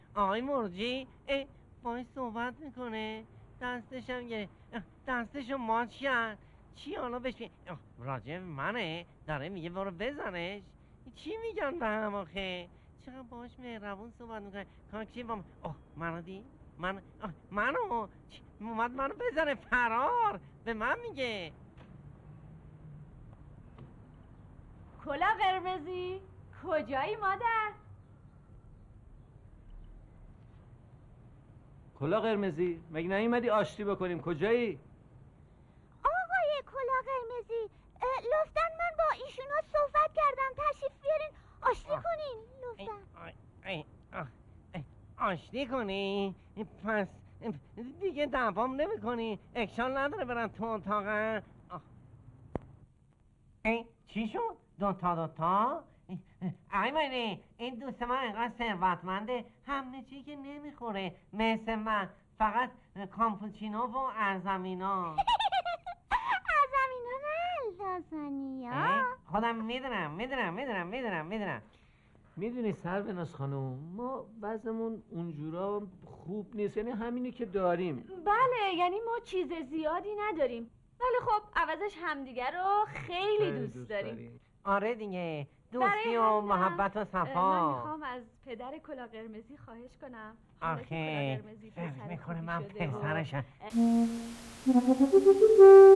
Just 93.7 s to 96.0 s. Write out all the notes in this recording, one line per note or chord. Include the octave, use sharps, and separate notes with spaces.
A#3
C4
B3
C4
C#4
G4
G4
A4
G4